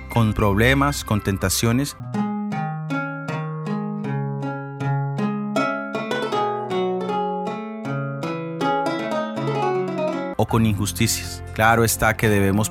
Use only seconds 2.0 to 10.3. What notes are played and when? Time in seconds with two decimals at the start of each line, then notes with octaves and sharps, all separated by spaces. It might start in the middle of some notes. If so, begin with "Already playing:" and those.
Already playing: B2
2.14 G#3
2.52 D#3
2.90 C#4
3.28 D#3
3.66 G#3
4.04 C#3
4.42 C#4
4.80 C#3
5.18 G#3
5.56 C#4 E5
5.95 A3
6.11 B4
6.22 A4
6.32 B2 G#4
6.70 F#3 F#4
7.01 A4
7.08 C#4 G#4
7.47 A3
7.85 C#3
8.23 E3
8.61 C#4 G#4
8.86 E4
8.99 A3
9.11 D#4
9.36 C#3 E4
9.47 A4
9.55 G#4
9.62 F#4
9.75 F#3
9.88 E4
9.98 D#4
10.08 C#4 E4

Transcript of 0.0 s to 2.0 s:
con problemas, con tentaciones